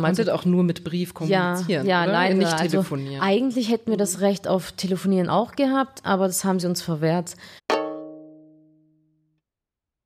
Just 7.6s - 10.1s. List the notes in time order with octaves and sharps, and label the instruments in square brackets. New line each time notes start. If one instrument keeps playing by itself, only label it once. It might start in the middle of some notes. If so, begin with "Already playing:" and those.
[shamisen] D#3 A4 C#5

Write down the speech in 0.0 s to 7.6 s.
Ihr also, auch nur mit Brief kommunizieren, Ja, ja oder? leider. Nicht also eigentlich hätten wir das Recht auf Telefonieren auch gehabt, aber das haben sie uns verwehrt.